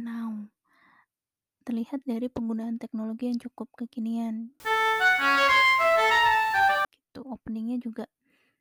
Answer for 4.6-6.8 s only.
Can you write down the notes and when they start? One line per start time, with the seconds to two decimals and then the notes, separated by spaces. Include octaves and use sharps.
4.66 A4
5.00 F#5
5.19 C#4
5.37 C#5
5.49 C6
5.79 E5
5.97 A4
6.10 A#5
6.25 A5
6.54 G5
6.69 D5